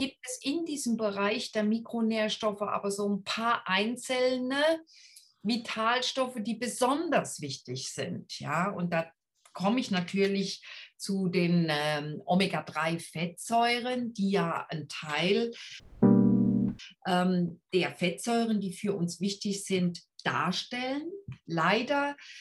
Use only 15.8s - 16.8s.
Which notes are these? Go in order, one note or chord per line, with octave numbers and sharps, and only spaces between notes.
B2 G3 A#3 B3 D4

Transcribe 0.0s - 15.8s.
gibt es in diesem Bereich der Mikronährstoffe aber so ein paar einzelne Vitalstoffe, die besonders wichtig sind. Ja, und da komme ich natürlich zu den ähm, Omega-3-Fettsäuren, die ja ein Teil